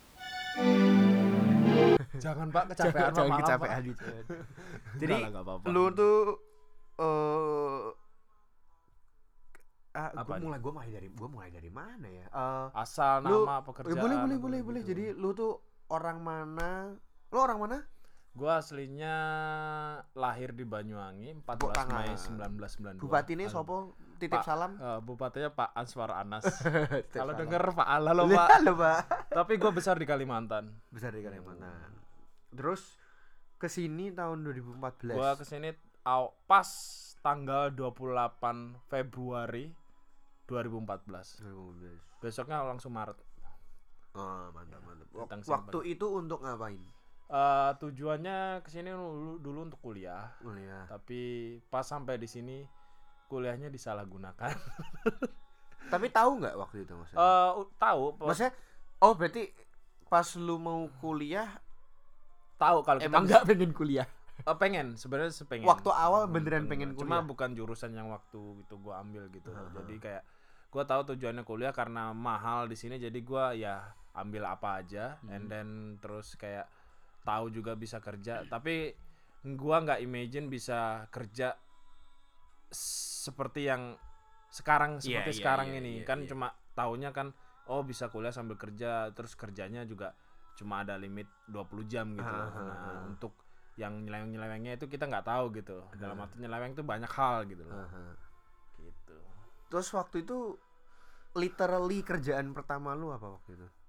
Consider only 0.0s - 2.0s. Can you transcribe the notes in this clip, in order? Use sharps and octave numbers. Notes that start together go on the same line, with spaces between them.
F#5 A6
G3 B3 D4 B4 D6
A2 G3
A2 D3
A#3 E4 F4 G#4 A#4 G5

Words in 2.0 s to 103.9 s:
jangan pak jangan, jangan malam, kecapean Pak. gitu. Jadi lah, nggak apa-apa. lu tuh eh ah, Apa nih? mulai gua mulai dari gua mulai dari mana ya? Eh asal lu nama pekerjaan boleh boleh boleh boleh. Jadi lu tuh orang mana? Lu orang mana? gua aslinya lahir di Banyuwangi 14 Tepuk tangan. Mei 1992 Bupati ini sopo? Titip Pak- salam. eh, bupatinya Pak Answar Anas kalau denger Pak Allah lo Pak lo, Pak. tapi gua besar di Kalimantan Besar di Kalimantan. Terus ke sini tahun 2014. Gua ke sini aw- pas tanggal 28 Februari 2014. 2014. Besoknya langsung Maret. Oh, mantap mantap. Wak- Tentang Waktu itu untuk ngapain? Eh, tujuannya ke sini dulu, dulu untuk kuliah, ya. tapi pas sampai di sini kuliahnya disalahgunakan. Tapi tahu nggak waktu itu maksudnya? Eh, u- tahu, Maksudnya oh berarti pas lu mau kuliah tahu kalau emang nggak pengen kuliah. eh, pengen sebenarnya sepengen. Waktu awal beneran pengen Cuma kuliah. bukan jurusan yang waktu itu gua ambil gitu. Jadi kayak gua tahu tujuannya kuliah karena mahal di sini jadi gua ya ambil apa aja Hmm. and then terus kayak tahu juga bisa kerja tapi gua nggak imagine bisa kerja seperti yang sekarang Iya, seperti iya, sekarang iya, ini iya, kan iya. cuma taunya kan oh bisa kuliah sambil kerja terus kerjanya juga cuma ada limit 20 jam gitu loh. Ah, ah, Nah, ah. untuk yang nyeleweng-nyelewengnya itu kita nggak tahu gitu. Dalam arti nyeleweng itu banyak hal gitu loh. Aha. Gitu. Terus waktu itu literally kerjaan pertama lu apa waktu itu?